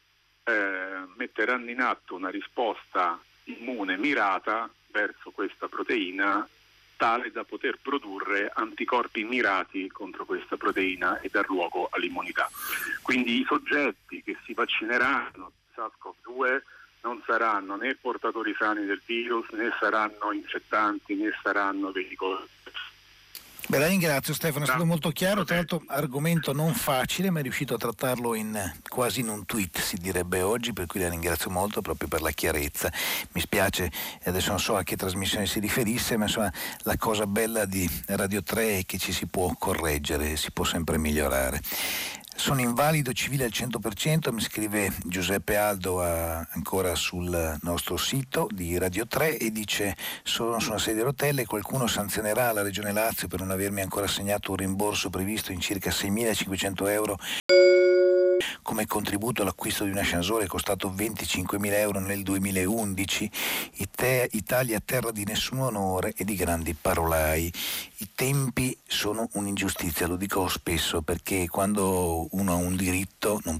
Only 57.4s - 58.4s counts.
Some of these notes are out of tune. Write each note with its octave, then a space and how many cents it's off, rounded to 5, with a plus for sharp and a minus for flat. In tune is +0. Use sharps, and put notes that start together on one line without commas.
F#4 -40 C#5 +0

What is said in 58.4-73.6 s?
come contributo all'acquisto di un ascensore costato 25.000 euro nel 2011. Italia terra di nessun onore e di grandi parolai. I tempi sono un'ingiustizia, lo dico spesso perché quando uno ha un diritto Stato non